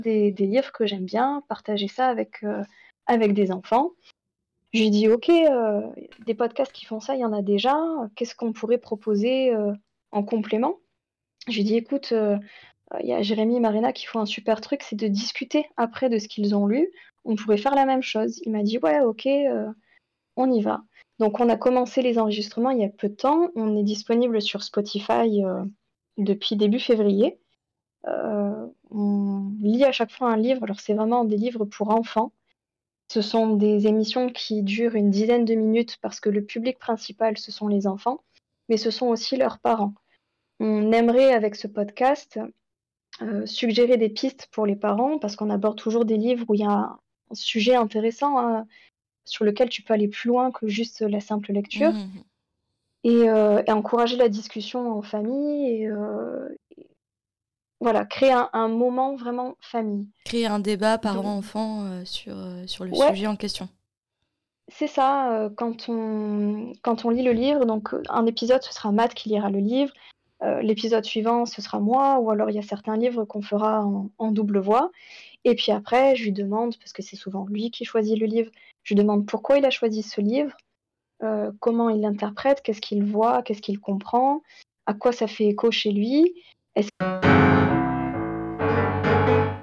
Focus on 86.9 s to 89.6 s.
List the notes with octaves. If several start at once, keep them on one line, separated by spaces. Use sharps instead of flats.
F#3
G1 F2 C3 D#3 F#3 G#3
C2 C3 E3
A1 A2 E3
G1 F#2 D3 A3
A#3
G3 A3
G1 F#2 D3 G#3 A#3
A3 B3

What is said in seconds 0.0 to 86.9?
des, livres que j'aime bien, partager ça avec, avec des enfants. Je lui dis Ok, des podcasts qui font ça, il y en a déjà. Qu'est-ce qu'on pourrait proposer en complément. Je lui dis écoute, euh, il y a Jérémy et Marina qui font un super truc, c'est de discuter après de ce qu'ils ont lu. On pourrait faire la même chose. Il m'a dit ouais, ok, euh, on y va. Donc on a commencé les enregistrements il y a peu de temps. On est disponible sur Spotify euh, depuis début février. on lit à chaque fois un livre. Alors c'est vraiment des livres pour enfants. Ce sont des émissions qui durent une dizaine de minutes parce que le public principal, ce sont les enfants, mais ce sont aussi leurs parents. On aimerait avec ce podcast euh, suggérer des pistes pour les parents parce qu'on aborde toujours des livres où il y a un sujet intéressant hein, sur lequel tu peux aller plus loin que juste la simple lecture. Mmh. Euh, et, encourager la discussion en famille et, euh, voilà, créer un, moment vraiment famille. Créer un débat parents-enfants sur, sur le sujet en question. C'est ça, quand, on, quand on lit le livre, donc un épisode, ce sera Matt qui lira le livre, euh, l'épisode suivant, ce sera moi, ou alors il y a certains livres qu'on fera en, double voix. Et puis après, je lui demande, parce que c'est souvent lui qui choisit le livre, je lui demande pourquoi il a choisi ce livre, euh, comment il l'interprète, qu'est-ce qu'il voit, qu'est-ce qu'il comprend, à quoi ça fait écho chez lui. Est-ce